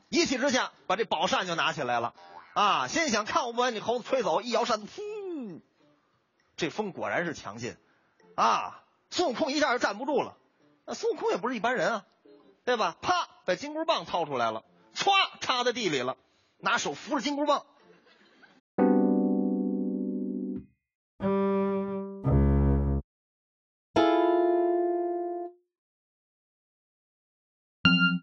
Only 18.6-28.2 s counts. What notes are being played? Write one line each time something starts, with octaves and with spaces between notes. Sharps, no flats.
G3 B3 C4 D4 F#4
G3
C#2
E4 F4 G#4 A4
F3 F#3 C4 F6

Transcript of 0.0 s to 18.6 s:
一气之下，把这宝扇就拿起来了，啊，心想看我不把你猴子吹走，一摇扇子，呼，这风果然是强劲，啊，孙悟空一下就站不住了。那孙悟空也不是一般人啊，对吧？啪，把金箍棒掏出来了，歘，插在地里了，拿手扶着金箍棒，